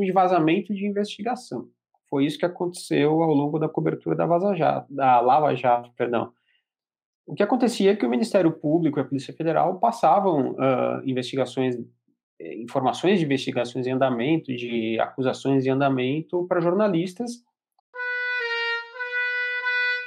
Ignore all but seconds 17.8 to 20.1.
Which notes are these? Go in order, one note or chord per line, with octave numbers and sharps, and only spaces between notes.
B4
A#4
B4
B4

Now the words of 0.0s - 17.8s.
de vazamento de investigação. Foi isso que aconteceu ao longo da cobertura da, Vaza Jato, da Lava Jato, perdão. O que acontecia é que o Ministério Público e a Polícia Federal passavam uh, investigações, informações de investigações em andamento, de acusações em andamento para jornalistas,